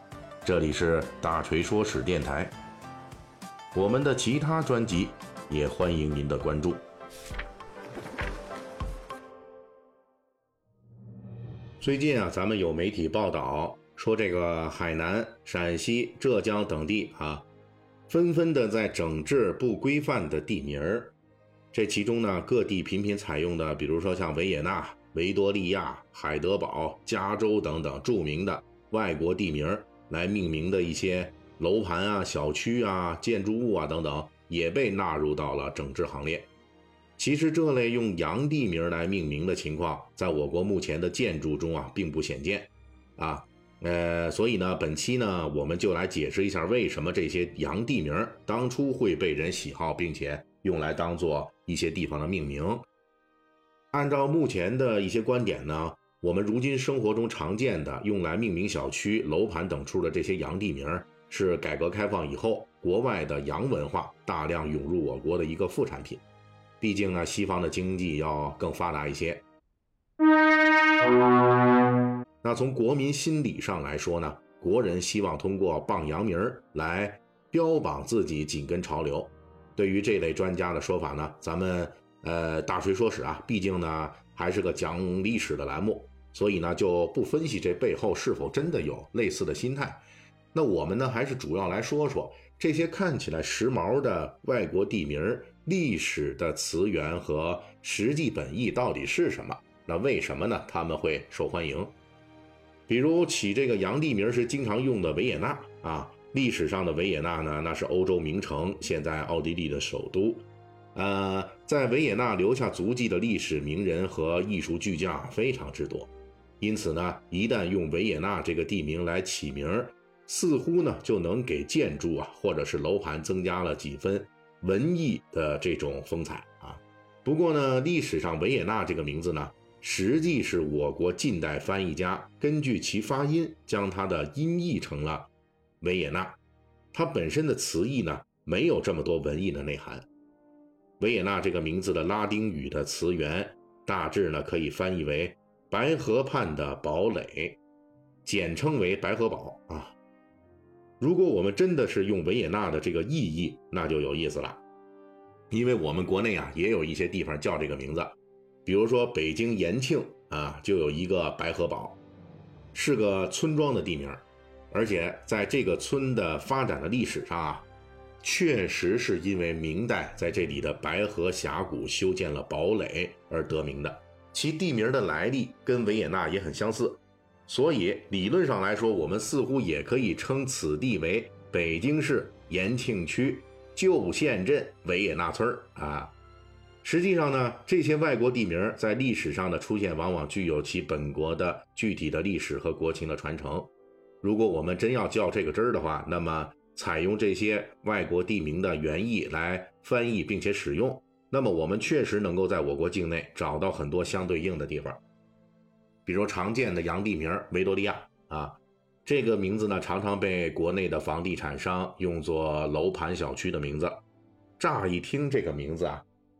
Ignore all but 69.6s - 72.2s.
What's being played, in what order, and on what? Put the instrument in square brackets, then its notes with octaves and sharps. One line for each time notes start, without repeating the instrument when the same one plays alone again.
[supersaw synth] D#4
B2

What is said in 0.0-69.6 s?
这里是大锤说史电台。我们的其他专辑也欢迎您的关注。最近啊，咱们有媒体报道说，这个海南、陕西、浙江等地啊，纷纷的在整治不规范的地名儿。这其中呢，各地频频采用的，比如说像维也纳、维多利亚、海德堡、加州等等著名的外国地名来命名的一些楼盘啊、小区啊、建筑物啊等等，也被纳入到了整治行列。其实这类用洋地名来命名的情况，在我国目前的建筑中啊，并不鲜见，啊，呃，所以呢，本期呢，我们就来解释一下为什么这些洋地名当初会被人喜好，并且用来当做一些地方的命名。按照目前的一些观点呢，我们如今生活中常见的用来命名小区、楼盘等处的这些洋地名，是改革开放以后国外的洋文化大量涌入我国的一个副产品。毕竟呢，西方的经济要更发达一些。